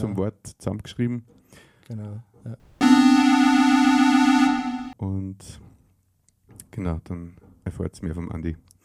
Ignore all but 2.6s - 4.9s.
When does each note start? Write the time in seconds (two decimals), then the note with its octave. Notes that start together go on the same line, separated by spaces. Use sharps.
2.81 B3 C4 D4